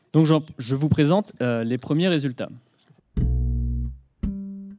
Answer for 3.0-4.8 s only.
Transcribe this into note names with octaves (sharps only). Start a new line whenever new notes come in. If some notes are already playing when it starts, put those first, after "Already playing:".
B1 A#3
G3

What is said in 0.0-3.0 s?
Donc je vous présente euh, les premiers résultats.